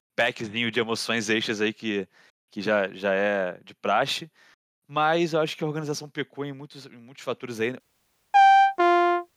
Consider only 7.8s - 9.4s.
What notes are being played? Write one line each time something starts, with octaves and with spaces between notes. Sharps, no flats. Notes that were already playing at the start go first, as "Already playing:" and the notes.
G5
F4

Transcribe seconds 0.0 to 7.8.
packzinho de emoções extras aí que, que já, já é de praxe. Mas eu acho que a organização pecou em muitos, em muitos fatores aí.